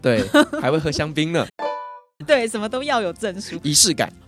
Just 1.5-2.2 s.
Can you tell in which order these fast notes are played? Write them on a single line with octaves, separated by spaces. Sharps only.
A5 D5 B4